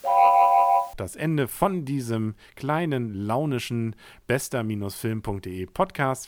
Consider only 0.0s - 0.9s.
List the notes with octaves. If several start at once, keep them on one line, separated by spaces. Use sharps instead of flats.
C#5 F5 G5 B5